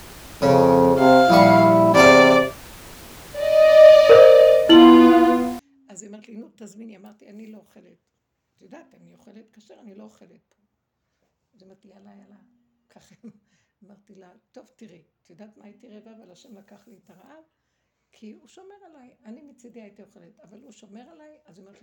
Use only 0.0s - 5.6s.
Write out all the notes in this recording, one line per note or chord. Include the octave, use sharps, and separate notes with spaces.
F2 C#3
C3 F5
A#1 G3 E4 C#6
E2 C3 A4 D5 F5
D5 D#5
A#4 C5
B3 E4 F4 F#7